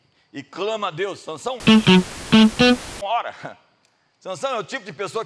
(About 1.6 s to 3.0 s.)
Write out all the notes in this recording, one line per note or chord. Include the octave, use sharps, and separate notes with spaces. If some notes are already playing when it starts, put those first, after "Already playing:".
A3
F#3
A3
B3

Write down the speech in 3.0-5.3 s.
ora. Sansão é o tipo de pessoa